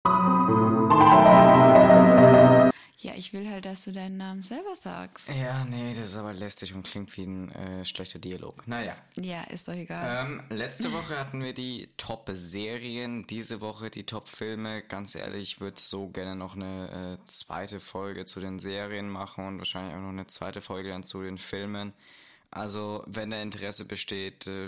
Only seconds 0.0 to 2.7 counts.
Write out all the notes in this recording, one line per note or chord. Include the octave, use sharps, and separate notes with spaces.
F#3 B5 D#6
C4
A2
A2
D#3 A5 C6
G5 B5
F#3 E5 G5
D#5
C3 E5
C3 E5
F#3 D#5
E5
D#5
B3
C3 D#5
D#5
C3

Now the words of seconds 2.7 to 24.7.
Ja, ich will halt, dass du deinen Namen selber sagst. Ja, nee, das ist aber lästig und klingt wie ein äh, schlechter Dialog. Naja. Ja, ist doch egal. Ähm, letzte Woche hatten wir die Top-Serien, diese Woche die Top-Filme. Ganz ehrlich, ich würde so gerne noch eine äh, zweite Folge zu den Serien machen und wahrscheinlich auch noch eine zweite Folge dann zu den Filmen. Also, wenn da Interesse besteht, äh,